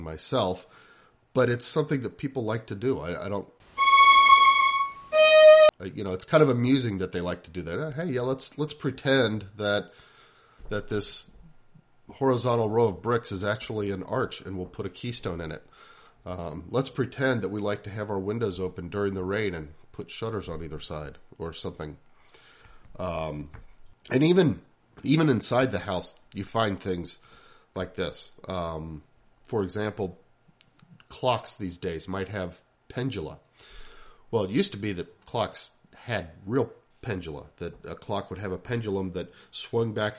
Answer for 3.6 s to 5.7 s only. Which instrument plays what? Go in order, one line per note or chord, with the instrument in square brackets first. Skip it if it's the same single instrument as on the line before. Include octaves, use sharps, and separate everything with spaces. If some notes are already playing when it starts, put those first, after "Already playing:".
[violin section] C#6
D#5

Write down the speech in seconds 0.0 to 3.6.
myself, but it's something that people like to do. I, I don't,